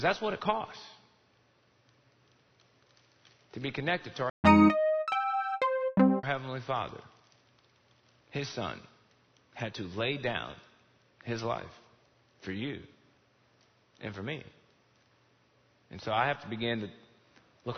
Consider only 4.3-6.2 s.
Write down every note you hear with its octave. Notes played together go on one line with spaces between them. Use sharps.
F2 G#3 D#4 A#5 D#6 C#7
D#5
G5 E6
C5
G3 C4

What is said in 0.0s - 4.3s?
that's what it costs to be connected to our